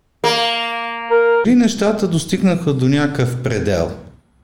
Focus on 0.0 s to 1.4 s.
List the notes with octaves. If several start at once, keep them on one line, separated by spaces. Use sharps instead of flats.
A#3
A#4